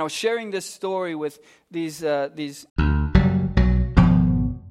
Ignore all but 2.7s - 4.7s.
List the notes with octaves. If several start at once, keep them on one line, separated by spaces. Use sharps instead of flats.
D2
F#1 F#3 G3
B1 F#3
G#1 F2 B2 F3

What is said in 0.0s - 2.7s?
was sharing this story with these, uh, these